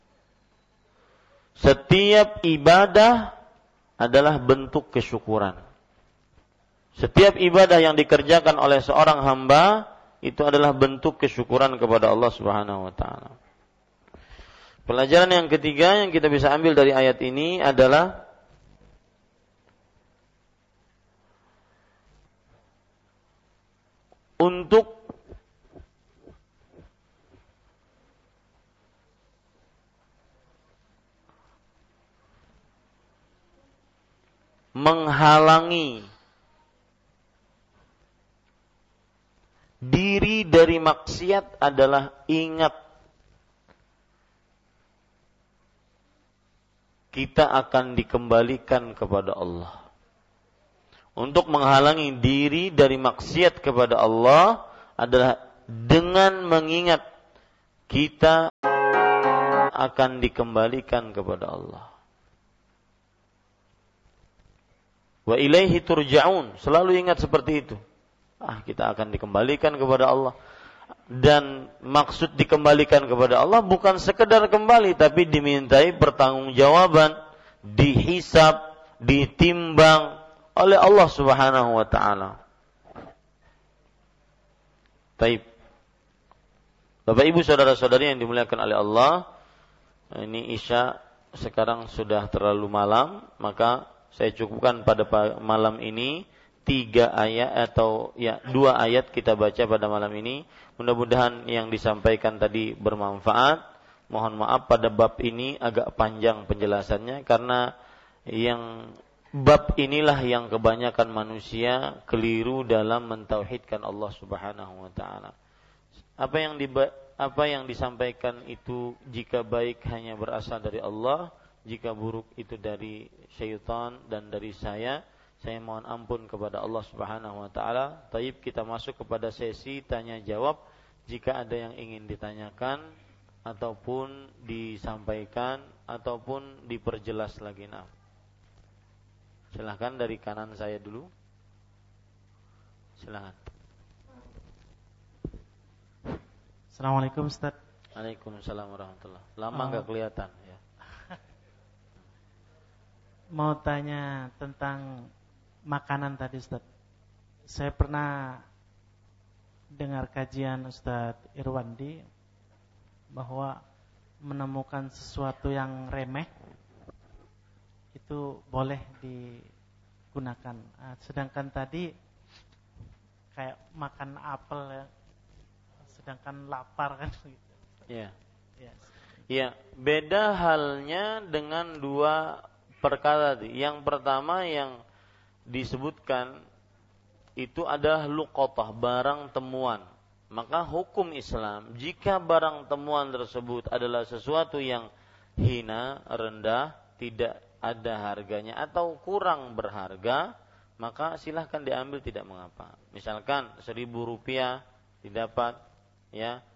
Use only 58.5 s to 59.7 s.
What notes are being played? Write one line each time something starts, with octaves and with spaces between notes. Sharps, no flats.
C#3 G#4 C5
G#3 F#4 A#4
C#3 C4
G#3 C#4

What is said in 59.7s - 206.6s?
akan dikembalikan kepada Allah. Wa ilaihi turja'un. Selalu ingat seperti itu. Ah, kita akan dikembalikan kepada Allah. Dan maksud dikembalikan kepada Allah bukan sekedar kembali tapi dimintai pertanggungjawaban, dihisap, ditimbang, oleh Allah Subhanahu wa taala. Taib. Bapak Ibu saudara-saudari yang dimuliakan oleh Allah, ini Isya sekarang sudah terlalu malam, maka saya cukupkan pada malam ini tiga ayat atau ya dua ayat kita baca pada malam ini. Mudah-mudahan yang disampaikan tadi bermanfaat. Mohon maaf pada bab ini agak panjang penjelasannya karena yang bab inilah yang kebanyakan manusia keliru dalam mentauhidkan Allah Subhanahu wa taala. Apa yang di, apa yang disampaikan itu jika baik hanya berasal dari Allah, jika buruk itu dari syaitan dan dari saya, saya mohon ampun kepada Allah Subhanahu wa taala. Taib kita masuk kepada sesi tanya jawab jika ada yang ingin ditanyakan ataupun disampaikan ataupun diperjelas lagi nah. Silahkan dari kanan saya dulu. Silahkan. Assalamualaikum Ustaz. Waalaikumsalam warahmatullah. Lama nggak oh. kelihatan ya. Mau tanya tentang makanan tadi Ustaz. Saya pernah dengar kajian Ustaz Irwandi bahwa menemukan sesuatu yang remeh itu boleh digunakan. Ah, sedangkan tadi kayak makan apel ya, sedangkan lapar kan gitu. Iya. Iya. Iya, beda halnya dengan dua perkara tadi. Yang pertama yang disebutkan itu adalah luqatah, barang temuan. Maka hukum Islam jika barang temuan tersebut adalah sesuatu yang hina, rendah, tidak ada harganya atau kurang berharga, maka silahkan diambil tidak mengapa. Misalkan seribu rupiah didapat ya